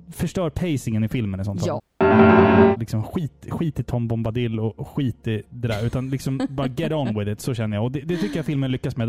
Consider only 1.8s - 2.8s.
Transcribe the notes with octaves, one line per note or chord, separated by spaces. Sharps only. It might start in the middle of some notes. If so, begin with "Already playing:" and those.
G2
A2
G2
F#2
G2
F#3
G3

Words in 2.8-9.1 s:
Liksom skit, skit i Tom Bombadil och, och skit i det där. Utan liksom bara get on with it, så känner jag. Och det, det tycker jag filmen lyckas med.